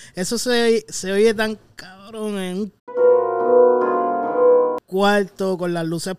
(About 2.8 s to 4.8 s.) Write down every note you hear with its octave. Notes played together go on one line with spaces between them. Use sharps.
B4
A#2 F3 A#3 F#4 A#4
D#3 F#3 B3
D3 F3 G#3 F4 G#4
D#3 G#3 B3